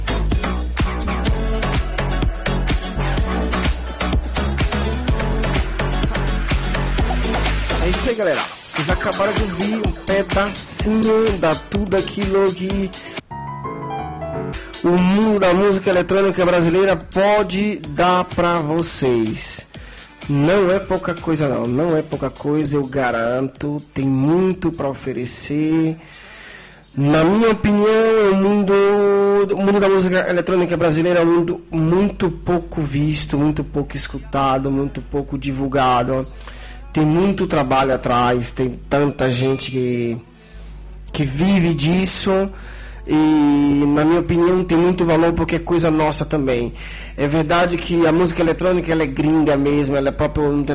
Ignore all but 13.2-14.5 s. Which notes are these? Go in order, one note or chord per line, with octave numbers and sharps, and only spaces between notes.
C#2 A#5
B5
C#3 E3 A3 C6
B5
G5
D#2 F#5
E5
C#3 F#3 A3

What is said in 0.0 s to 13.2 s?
Isso aí, galera. Vocês acabaram de ouvir um pedacinho da tudo aquilo que